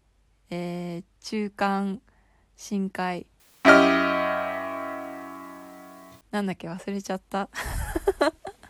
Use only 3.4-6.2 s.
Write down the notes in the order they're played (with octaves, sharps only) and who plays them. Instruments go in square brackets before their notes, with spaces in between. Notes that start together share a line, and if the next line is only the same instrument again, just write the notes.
[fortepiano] F#2 E4 G4 D#5 F6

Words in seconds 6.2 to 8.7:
なんだっけ？忘れちゃった。